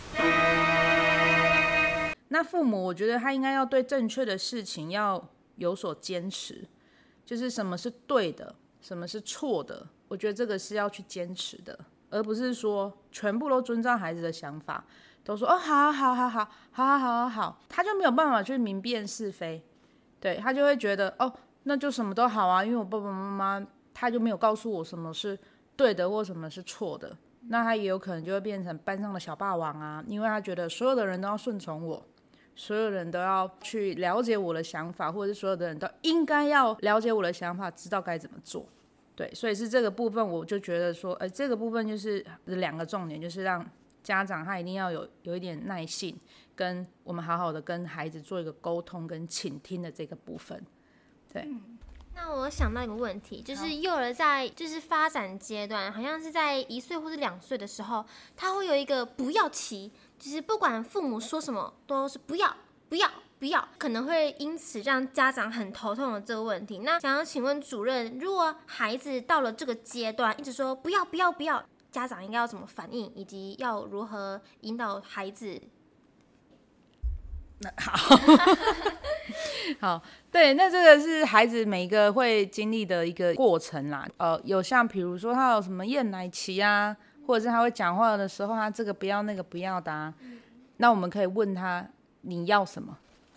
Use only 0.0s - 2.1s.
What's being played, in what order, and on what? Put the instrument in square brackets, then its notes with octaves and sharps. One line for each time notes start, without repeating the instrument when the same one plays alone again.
[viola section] E3 D#5 [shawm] D#4 [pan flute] E5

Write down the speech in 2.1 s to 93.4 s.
那父母，我觉得他应该要对正确的事情要有所坚持，就是什么是对的，什么是错的，我觉得这个是要去坚持的，而不是说全部都遵照孩子的想法。都说哦，好，好，好，好，好，好，好，好，他就没有办法去明辨是非，对他就会觉得哦，那就什么都好啊，因为我爸爸妈妈他就没有告诉我什么是对的或什么是错的，那他也有可能就会变成班上的小霸王啊，因为他觉得所有的人都要顺从我，所有人都要去了解我的想法，或者是所有的人都应该要了解我的想法，知道该怎么做，对，所以是这个部分，我就觉得说，呃，这个部分就是两个重点，就是让。家长他一定要有有一点耐性，跟我们好好的跟孩子做一个沟通跟倾听的这个部分。对，那我想到一个问题，就是幼儿在就是发展阶段，好像是在一岁或者两岁的时候，他会有一个不要期，就是不管父母说什么都是不要不要不要，可能会因此让家长很头痛的这个问题。那想要请问主任，如果孩子到了这个阶段，一直说不要不要不要。家长应该要怎么反应，以及要如何引导孩子？那好，对，那这个是孩子每一个会经历的一个过程啦。呃，有像比如说他有什么厌奶期啊，或者是他会讲话的时候，他这个不要那个不要的啊，那我们可以问他你要什么？